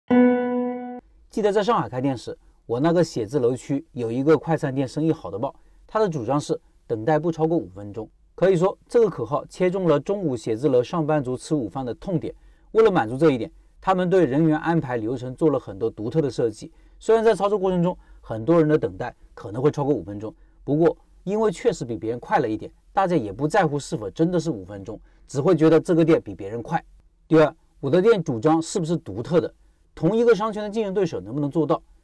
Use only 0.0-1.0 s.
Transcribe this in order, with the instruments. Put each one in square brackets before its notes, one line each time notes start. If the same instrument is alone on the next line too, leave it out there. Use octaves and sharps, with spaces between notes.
[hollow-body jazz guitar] B3